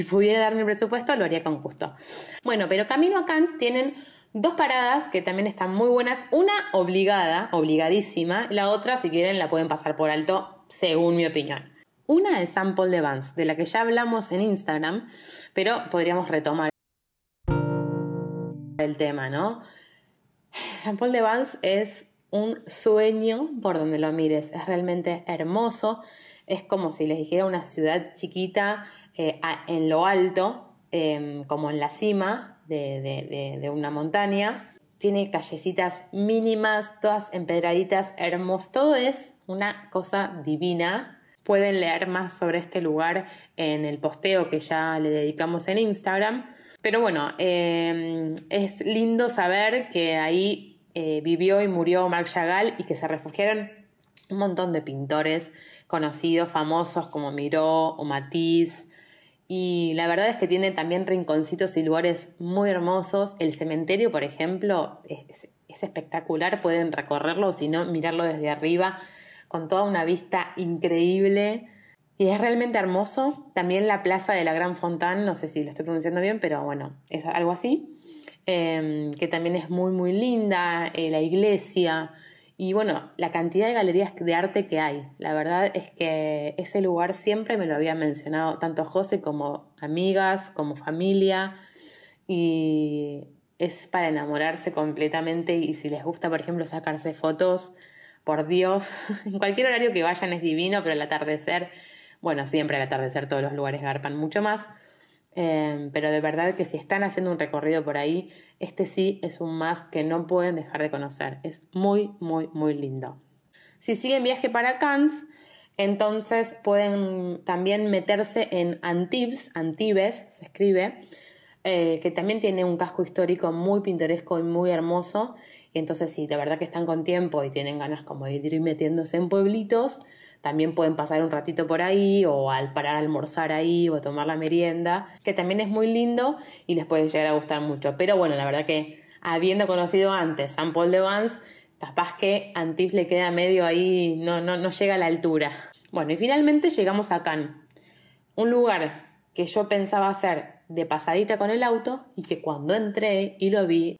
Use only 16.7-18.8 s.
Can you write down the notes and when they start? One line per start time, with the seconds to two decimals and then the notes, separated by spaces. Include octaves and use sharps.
17.48 B2 D3 F3 D4 A#4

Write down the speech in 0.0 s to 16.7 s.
pudiera darme el presupuesto, lo haría con gusto. Bueno, pero camino a tienen dos paradas que también están muy buenas. Una obligada, obligadísima. La otra, si quieren, la pueden pasar por alto, según mi opinión. Una es San Paul de Vance, de la que ya hablamos en Instagram, pero podríamos retomar